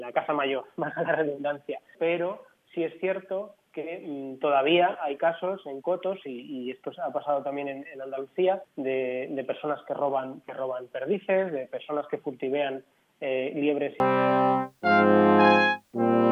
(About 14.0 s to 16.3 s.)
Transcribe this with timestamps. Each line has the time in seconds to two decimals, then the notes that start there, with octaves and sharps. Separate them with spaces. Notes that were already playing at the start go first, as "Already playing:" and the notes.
Already playing: C3 G3 C4
14.83 G#2 F3 C4 F5
15.39 G#5
15.94 A#2 G3 C4